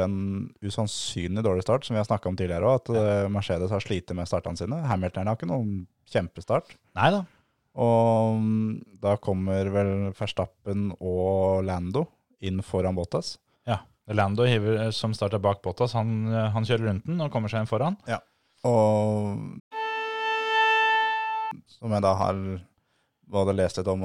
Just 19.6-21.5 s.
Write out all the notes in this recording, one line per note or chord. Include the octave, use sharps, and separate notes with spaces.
A4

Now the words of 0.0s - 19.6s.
en usannsynlig dårlig start, som vi har snakka om tidligere òg, at ja. Mercedes har slitt med startene sine. Hamilton har ikke noen kjempestart. Neida. Og mm, da kommer vel Verstappen og Lando inn foran Bottas. Ja. Lando hiver, som starter bak Bottas, han, eh, han kjører rundt den og kommer seg inn foran. Ja. Og